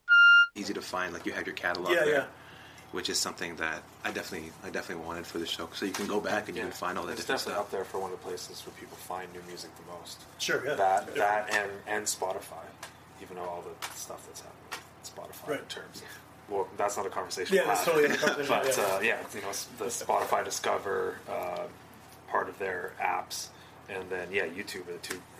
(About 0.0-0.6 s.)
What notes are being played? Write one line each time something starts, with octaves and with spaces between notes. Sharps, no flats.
F6